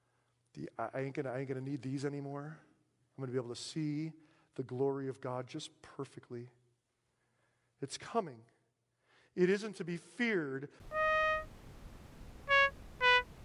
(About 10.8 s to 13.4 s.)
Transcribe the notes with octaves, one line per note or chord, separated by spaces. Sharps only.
D#5
C#5
B4